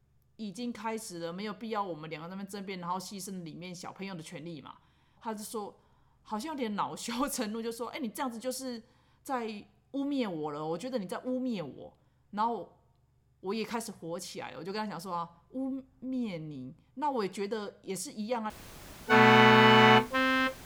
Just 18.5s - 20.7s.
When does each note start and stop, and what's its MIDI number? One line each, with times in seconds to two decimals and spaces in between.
19.09 19.97 47
19.09 19.97 57
19.09 19.97 78
20.13 20.46 60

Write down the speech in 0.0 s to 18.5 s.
已经开始了，没有必要我们两个那边争辩，然后牺牲里面小朋友的权利嘛。”他就说。好像有点恼羞成怒，就说：“哎，你这样子就是在污蔑我了。我觉得你在污蔑我。”然后我也开始火起来了，我就跟他讲说：“啊，污蔑你，那我也觉得也是一样啊。